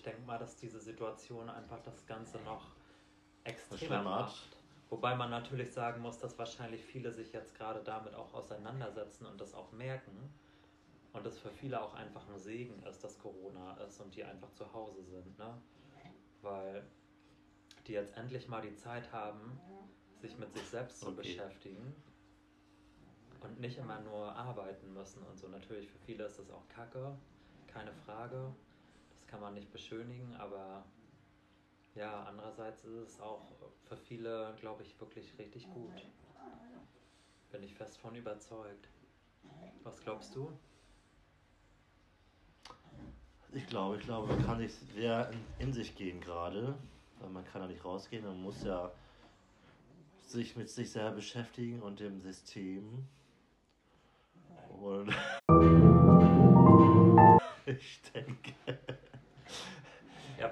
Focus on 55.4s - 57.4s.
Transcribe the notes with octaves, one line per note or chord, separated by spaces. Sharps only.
E2 D6
C3 F3 A3
F2 D6
C3 G3 A#3
A#5
A2 C6
F3 A#3
A5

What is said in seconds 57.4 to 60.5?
ich denke. Ja,